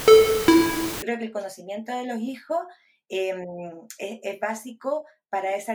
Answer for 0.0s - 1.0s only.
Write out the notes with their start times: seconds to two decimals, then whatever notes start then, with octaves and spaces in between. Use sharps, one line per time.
0.08 A4
0.48 E4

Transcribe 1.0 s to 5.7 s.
creo que el conocimiento de los hijos em, es, básico para esa